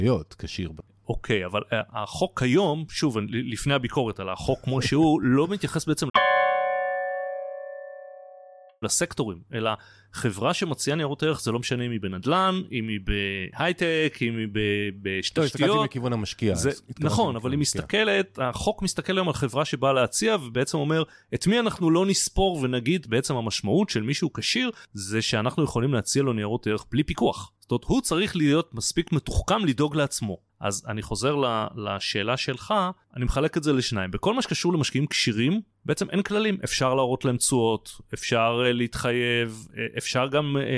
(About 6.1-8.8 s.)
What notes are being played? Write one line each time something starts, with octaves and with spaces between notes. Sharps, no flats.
C#5 D5 F#5 C6 C#6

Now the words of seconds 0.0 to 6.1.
להיות כשיר. אוקיי אבל uh, החוק כיום שוב לפני הביקורת על החוק כמו שהוא לא מתייחס בעצם